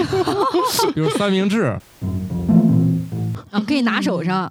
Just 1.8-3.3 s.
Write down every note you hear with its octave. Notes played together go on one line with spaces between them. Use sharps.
G#1 F#2
C2 F2
E3 F3 A3 A#3
E1 A#2 E3 C4
A1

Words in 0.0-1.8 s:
比如三明治，